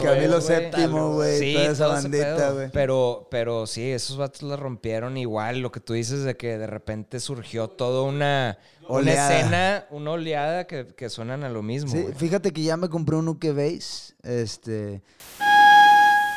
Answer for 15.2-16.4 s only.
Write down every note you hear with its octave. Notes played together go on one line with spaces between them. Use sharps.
G#5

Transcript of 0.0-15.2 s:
Camilo güey. Séptimo, güey, toda esa bandita, güey. Pero, pero sí, esos vatos la rompieron igual. Lo que tú dices de que de repente surgió toda una, una Oleada. escena, una oleada que, que suenan a lo mismo. Sí, fíjate que ya me compré un uke bass, este,